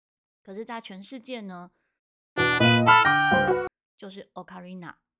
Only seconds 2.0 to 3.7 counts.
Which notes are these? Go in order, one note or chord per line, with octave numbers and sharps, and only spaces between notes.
E2 B2 D4
A#2 B4 D#5 F5 D#7
A4 A5 B5 F6
D3 G5 D6 A#6
C#2 G2 C5
F#4 B4